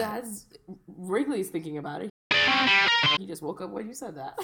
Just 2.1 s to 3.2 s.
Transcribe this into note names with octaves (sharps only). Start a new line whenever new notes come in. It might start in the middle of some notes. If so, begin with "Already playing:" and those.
G#4 D5
C4 C#4
G3
A#4
D3 C6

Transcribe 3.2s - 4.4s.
He just woke up when you said that.